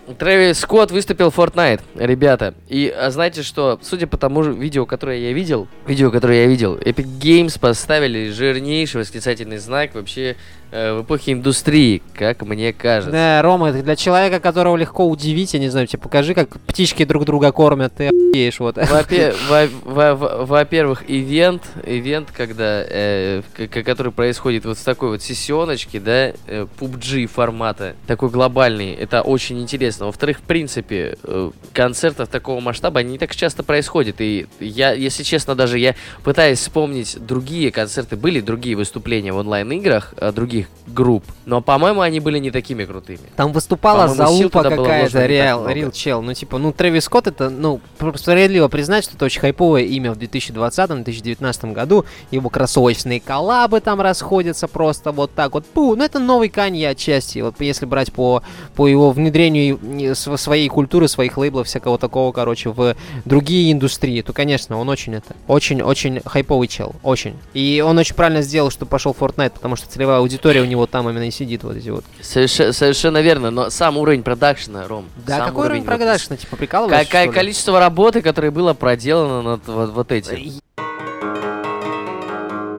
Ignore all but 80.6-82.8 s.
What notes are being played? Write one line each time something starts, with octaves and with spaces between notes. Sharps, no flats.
D#3 B4
D#3
C#5
G#2
D#5
G#2
D#3 E5
D#3 D#5
E5
F#3
D#5
G#2
G#2